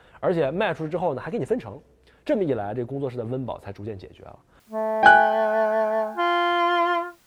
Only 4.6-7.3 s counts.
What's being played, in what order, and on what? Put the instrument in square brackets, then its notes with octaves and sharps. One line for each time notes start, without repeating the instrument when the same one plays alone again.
[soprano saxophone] A3
[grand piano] G5 G#5 F#6
[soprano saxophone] F4